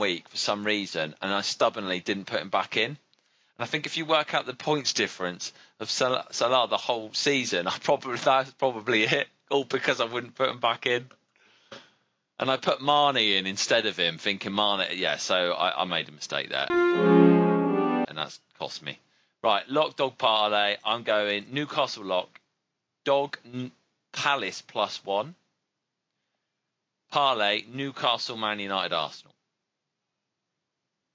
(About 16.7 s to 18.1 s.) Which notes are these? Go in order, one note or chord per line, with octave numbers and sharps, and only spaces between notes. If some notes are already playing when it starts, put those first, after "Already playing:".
Already playing: F4
F3 G#3 C#4
G3 B3 D4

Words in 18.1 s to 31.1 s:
and that's cost me. Right, lock dog parlay. I'm going Newcastle lock, dog Palace plus one. Parlay Newcastle, Man United, Arsenal.